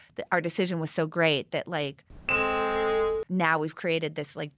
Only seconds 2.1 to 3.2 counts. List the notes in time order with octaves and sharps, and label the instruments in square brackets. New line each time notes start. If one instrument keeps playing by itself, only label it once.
[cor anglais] G#3 [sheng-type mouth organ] C4 [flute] A4 [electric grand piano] E7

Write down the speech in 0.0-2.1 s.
the, our decision was so great that like